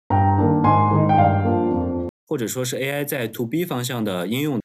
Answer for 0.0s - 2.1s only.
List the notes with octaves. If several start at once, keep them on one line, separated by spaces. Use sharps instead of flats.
G2 G5 A#5
D#3 A#3 D4
G#2 G#5 C6
D#3 G#3 D#4
G5
G2 D5 F5
F3 A#3 D4 F4
F2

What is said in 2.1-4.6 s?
或者说是 AI 在 To B 方向的应用。